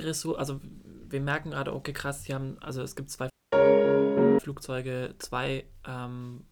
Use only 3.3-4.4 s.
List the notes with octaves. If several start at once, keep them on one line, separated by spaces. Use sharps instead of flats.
C#3 G#3 A#4 C#5
C#3 G#3
C#3 F#3 A#3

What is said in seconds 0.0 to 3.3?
Ressourcen? Also, wir merken gerade, okay, krass, die haben, also es gibt zwei